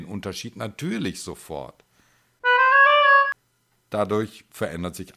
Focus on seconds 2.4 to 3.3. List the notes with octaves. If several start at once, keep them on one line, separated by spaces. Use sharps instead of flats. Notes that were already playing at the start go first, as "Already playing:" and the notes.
B4
C5
C#5
D5
C#5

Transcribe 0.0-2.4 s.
Unterschied natürlich sofort.